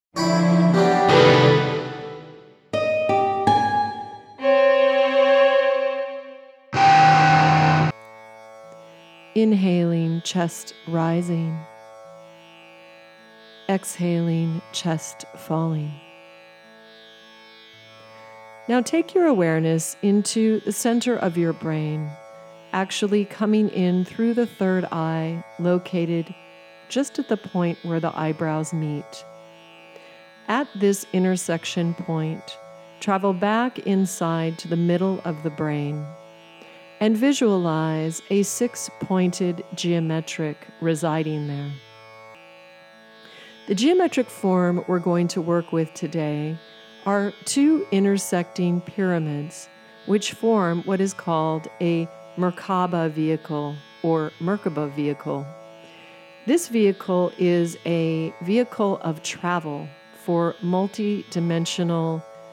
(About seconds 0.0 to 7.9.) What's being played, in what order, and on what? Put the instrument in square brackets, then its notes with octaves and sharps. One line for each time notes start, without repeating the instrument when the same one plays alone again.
[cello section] D3 F3 E4 [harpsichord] C#5 G5 B5
[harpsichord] F#3 G3 [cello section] B3 D4 [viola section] G4
[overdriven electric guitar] C2 D#3 [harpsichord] B2 E3 [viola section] A4 B4
[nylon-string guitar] D#5
G4
G#5
[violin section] C4 C#5
[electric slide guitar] B2 D#3 F#4 G5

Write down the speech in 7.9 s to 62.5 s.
Inhaling, chest rising. Exhaling, chest falling. Now take your awareness into the center of your brain, actually coming in through the third eye, located just at the point where the eyebrows meet. At this intersection point, travel back inside to the middle of the brain and visualize a six pointed geometric residing there. The geometric form we're going to work with today are two intersecting pyramids, which form what is called a Merkaba vehicle or Merkaba vehicle. This vehicle is a vehicle of travel for multi dimensional